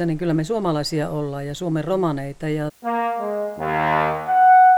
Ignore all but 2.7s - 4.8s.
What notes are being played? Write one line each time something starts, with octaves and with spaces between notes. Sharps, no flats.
A#3
G#3
D#2
F#5